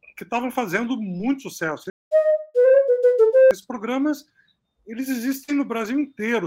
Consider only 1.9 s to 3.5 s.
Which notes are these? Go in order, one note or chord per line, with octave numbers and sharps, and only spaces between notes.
D#5
B4
C5
C#5
B4
B4
A4
C5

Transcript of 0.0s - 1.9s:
que estavam fazendo muito sucesso.